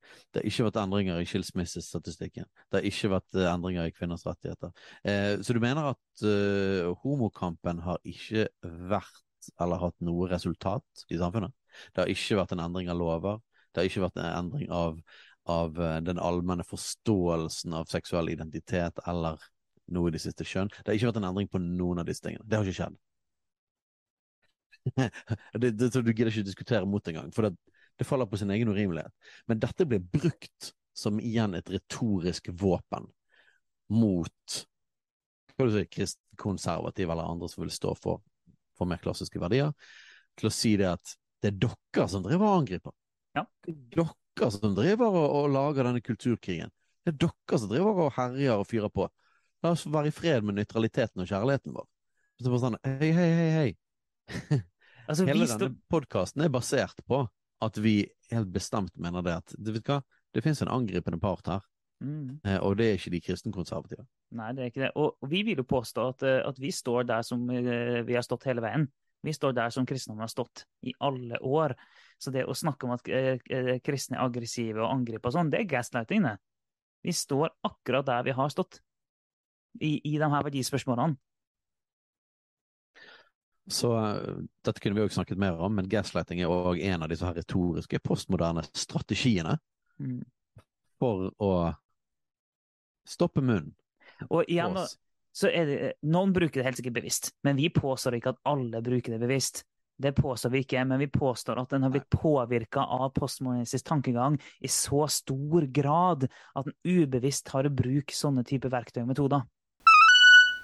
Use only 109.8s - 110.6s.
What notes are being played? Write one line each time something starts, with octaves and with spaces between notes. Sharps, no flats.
E6
D#6
E6
F#6